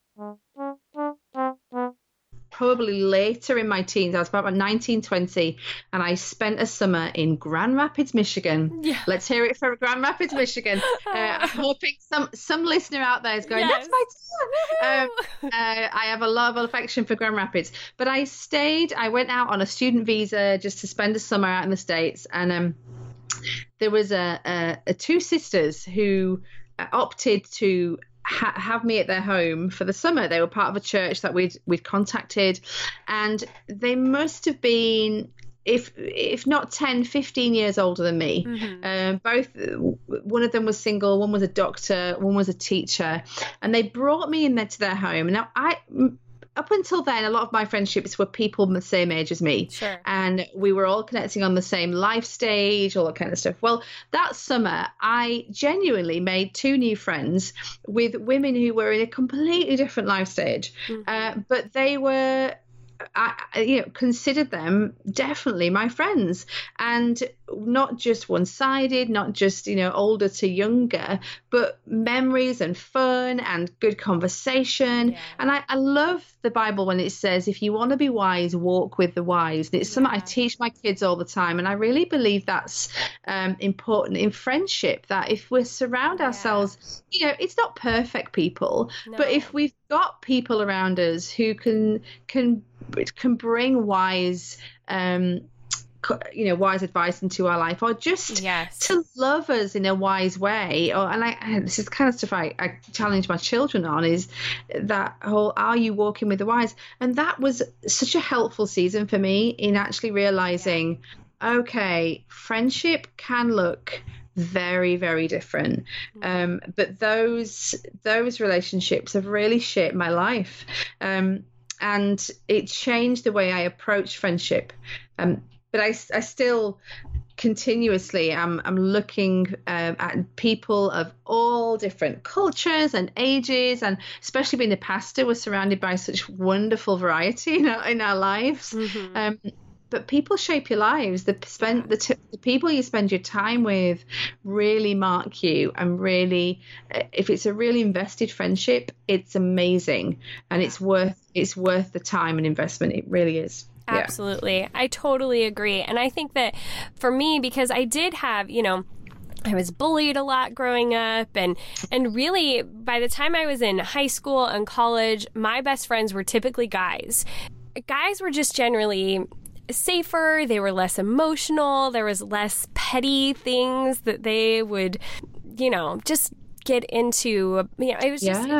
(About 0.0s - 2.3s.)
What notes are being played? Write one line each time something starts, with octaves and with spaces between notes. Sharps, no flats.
G#3
C#4
D4
C4
B3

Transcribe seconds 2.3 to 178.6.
probably later in my teens. I was about 19, 20, and I spent a summer in Grand Rapids, Michigan. Yeah. Let's hear it for Grand Rapids, Michigan. uh, I'm hoping some some listener out there is going, yes. "That's my town." Um, uh, I have a lot of affection for Grand Rapids, but I stayed. I went out on a student visa just to spend a summer out in the states, and um, there was a, a, a two sisters who opted to ha- have me at their home for the summer. They were part of a church that we'd we'd contacted, and they must have been if if not 10 15 years older than me mm-hmm. um, both one of them was single one was a doctor one was a teacher and they brought me in there to their home now i up until then, a lot of my friendships were people the same age as me. Sure. And we were all connecting on the same life stage, all that kind of stuff. Well, that summer, I genuinely made two new friends with women who were in a completely different life stage. Mm-hmm. Uh, but they were I, you know, considered them definitely my friends, and not just one-sided, not just you know older to younger, but memories and fun and good conversation. Yeah. And I, I love the Bible when it says, "If you want to be wise, walk with the wise." And it's yeah. something I teach my kids all the time, and I really believe that's um, important in friendship. That if we surround yeah. ourselves, you know, it's not perfect people, no. but if we've got people around us who can can can bring wise um you know wise advice into our life or just yes. to love us in a wise way or and I this is kind of stuff I, I challenge my children on is that whole are you walking with the wise and that was such a helpful season for me in actually realizing yeah. okay friendship can look very very different mm-hmm. um, but those those relationships have really shaped my life um, and it changed the way i approach friendship um, but I, I still continuously I'm, I'm looking um, at people of all different cultures and ages and especially being the pastor we're surrounded by such wonderful variety in our, in our lives mm-hmm. um, but people shape your lives the spend the, t- the people you spend your time with really mark you and really eh, if it's a really invested friendship it's amazing and it's worth it's worth the time and investment it really is Absolutely. Yeah. I totally agree. And I think that for me, because I did have, you know, I was bullied a lot growing up and and really by the time I was in high school and college, my best friends were typically guys. Guys were just generally safer, they were less emotional, there was less petty things that they would you know, just get into you know it was just yeah.